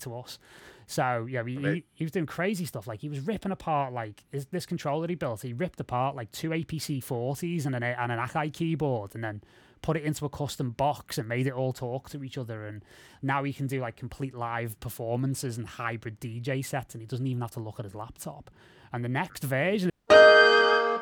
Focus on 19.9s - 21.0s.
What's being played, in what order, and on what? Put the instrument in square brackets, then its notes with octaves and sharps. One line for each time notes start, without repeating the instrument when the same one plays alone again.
[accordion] A#3 [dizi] G#4 [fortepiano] D#5 [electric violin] G6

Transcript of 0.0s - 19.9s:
to us. So yeah, he, he, he was doing crazy stuff. Like he was ripping apart like is this controller he built. He ripped apart like two APC 40s and an and an Akai keyboard, and then put it into a custom box and made it all talk to each other. And now he can do like complete live performances and hybrid DJ sets, and he doesn't even have to look at his laptop. And the next version